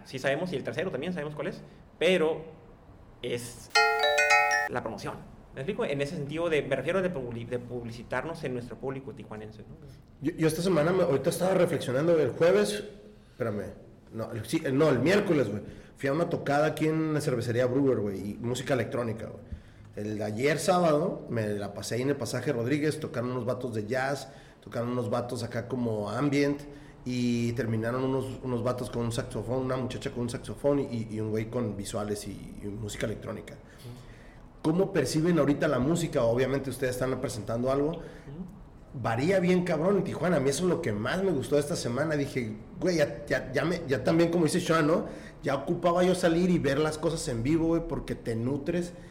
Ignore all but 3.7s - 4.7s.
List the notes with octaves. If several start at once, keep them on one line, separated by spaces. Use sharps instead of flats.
A4 F5 G#5 F6 A#6 C7
D5 F#5
F#6 A#6 C7 D#7
F#5 G#5 E6 A#6 C7 C#7
A6 A#6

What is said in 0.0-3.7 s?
sí sabemos y el tercero también sabemos cuál es, pero es